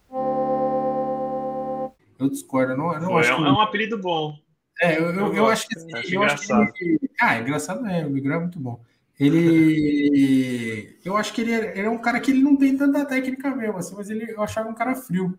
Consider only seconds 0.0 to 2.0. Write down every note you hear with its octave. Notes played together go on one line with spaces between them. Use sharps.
D2 C4